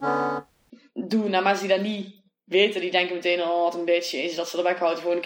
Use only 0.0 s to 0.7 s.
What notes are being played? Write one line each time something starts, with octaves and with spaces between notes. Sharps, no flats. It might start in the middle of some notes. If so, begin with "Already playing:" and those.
D3 B3 C#4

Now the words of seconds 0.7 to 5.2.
doe naar mensen die dat niet weten, die denken meteen, oh wat een beetje is dat ze er weghouden de volgende